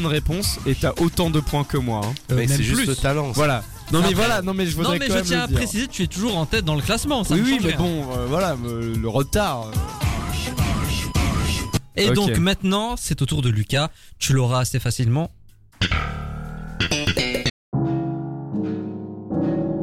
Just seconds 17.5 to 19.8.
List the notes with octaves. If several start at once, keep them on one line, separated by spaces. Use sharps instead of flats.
C#2 C#3 E3
G#2 F#3 A3
E1 E2 D#3 F#3 C#4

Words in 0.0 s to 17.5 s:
réponses et t'as autant de points que moi. hein. Euh, mais même c'est juste plus. le talent. ça. Voilà. Non mais Après- voilà, non mais je Non voudrais mais quand je même tiens à dire. préciser, tu es toujours en tête dans le classement. Ça Oui ne oui, change mais rien. bon, euh, voilà, le retard. euh. Et Ok. donc maintenant, c'est au tour de Lucas. Tu l'auras assez facilement.